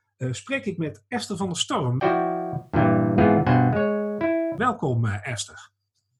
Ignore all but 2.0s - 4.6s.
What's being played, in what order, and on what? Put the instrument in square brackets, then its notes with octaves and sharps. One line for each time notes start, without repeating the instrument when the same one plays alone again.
[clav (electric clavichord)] F3 E4 F#4 D5 G5
G2 A#2 E3 G3
G#2 E3 B3 C4 F4 G#4
G2 B2 C5 F#5 G#5
G#3 C#5
E4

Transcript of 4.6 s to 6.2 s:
Welkom Esther.